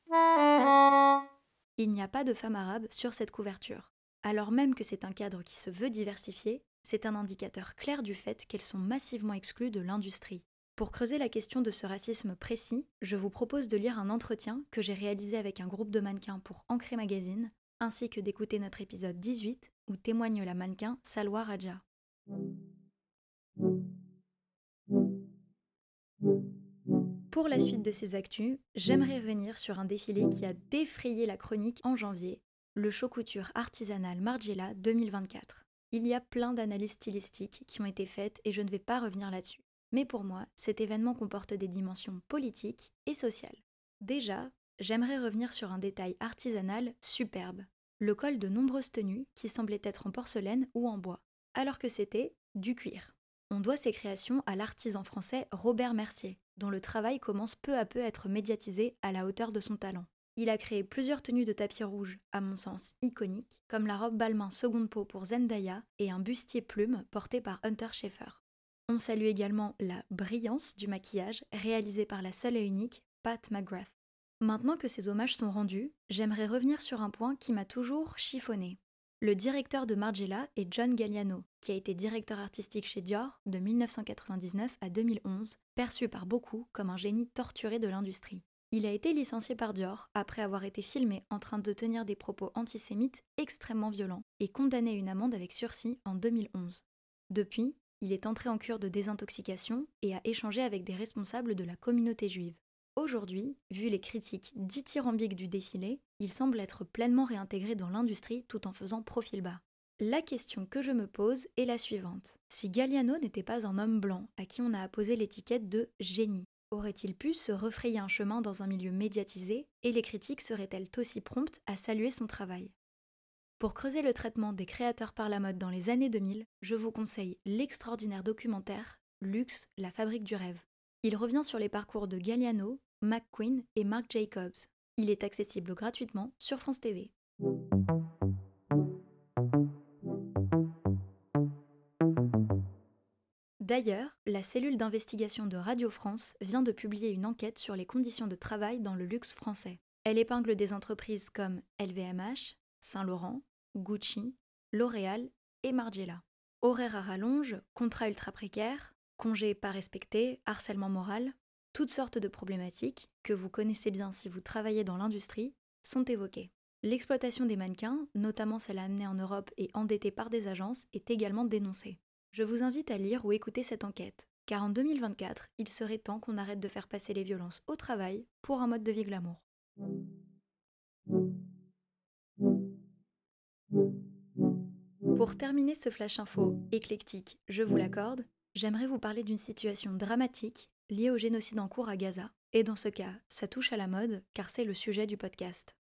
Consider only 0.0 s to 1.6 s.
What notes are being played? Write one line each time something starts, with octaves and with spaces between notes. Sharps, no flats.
E4
D4
B3
C#4
C#4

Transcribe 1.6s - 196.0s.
il n'y a pas de femme arabe sur cette couverture. Alors même que c'est un cadre qui se veut diversifié, c'est un indicateur clair du fait qu'elles sont massivement exclues de l'industrie. Pour creuser la question de ce racisme précis, je vous propose de lire un entretien que j'ai réalisé avec un groupe de mannequins pour Ancré Magazine, ainsi que d'écouter notre épisode 18 où témoigne la mannequin Salwa Raja. Pour la suite de ces actus, j'aimerais revenir sur un défilé qui a défrayé la chronique en janvier, le show couture artisanal Margiela 2024. Il y a plein d'analyses stylistiques qui ont été faites et je ne vais pas revenir là-dessus. Mais pour moi, cet événement comporte des dimensions politiques et sociales. Déjà, j'aimerais revenir sur un détail artisanal superbe, le col de nombreuses tenues qui semblaient être en porcelaine ou en bois, alors que c'était du cuir. On doit ces créations à l'artisan français Robert Mercier, dont le travail commence peu à peu à être médiatisé à la hauteur de son talent. Il a créé plusieurs tenues de tapis rouge, à mon sens iconiques, comme la robe Balmain seconde peau pour Zendaya et un bustier plume porté par Hunter Schaeffer. On salue également la brillance du maquillage réalisé par la seule et unique Pat McGrath. Maintenant que ces hommages sont rendus, j'aimerais revenir sur un point qui m'a toujours chiffonné. Le directeur de Margiela est John Galliano, qui a été directeur artistique chez Dior de 1999 à 2011, perçu par beaucoup comme un génie torturé de l'industrie. Il a été licencié par Dior après avoir été filmé en train de tenir des propos antisémites extrêmement violents et condamné à une amende avec sursis en 2011. Depuis, il est entré en cure de désintoxication et a échangé avec des responsables de la communauté juive. Aujourd'hui, vu les critiques dithyrambiques du défilé, il semble être pleinement réintégré dans l'industrie tout en faisant profil bas. La question que je me pose est la suivante. Si Galliano n'était pas un homme blanc à qui on a apposé l'étiquette de génie, aurait-il pu se refrayer un chemin dans un milieu médiatisé et les critiques seraient-elles aussi promptes à saluer son travail? Pour creuser le traitement des créateurs par la mode dans les années 2000, je vous conseille l'extraordinaire documentaire Luxe, la fabrique du rêve. Il revient sur les parcours de Galliano, McQueen et Marc Jacobs. Il est accessible gratuitement sur France TV. D'ailleurs, la cellule d'investigation de Radio France vient de publier une enquête sur les conditions de travail dans le luxe français. Elle épingle des entreprises comme LVMH, Saint-Laurent, Gucci, L'Oréal et Margiela. Horaires à rallonge, contrats ultra précaires, congés pas respectés, harcèlement moral, toutes sortes de problématiques, que vous connaissez bien si vous travaillez dans l'industrie, sont évoquées. L'exploitation des mannequins, notamment celle amenée en Europe et endettée par des agences, est également dénoncée. Je vous invite à lire ou écouter cette enquête, car en 2024, il serait temps qu'on arrête de faire passer les violences au travail pour un mode de vie glamour. Pour terminer ce flash info éclectique, je vous l'accorde, j'aimerais vous parler d'une situation dramatique liée au génocide en cours à Gaza. Et dans ce cas, ça touche à la mode, car c'est le sujet du podcast.